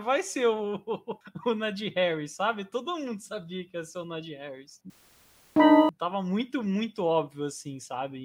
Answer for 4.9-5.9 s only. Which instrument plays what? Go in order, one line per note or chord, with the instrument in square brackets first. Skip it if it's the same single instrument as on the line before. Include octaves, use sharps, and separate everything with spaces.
[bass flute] D4 [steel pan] D#4 B5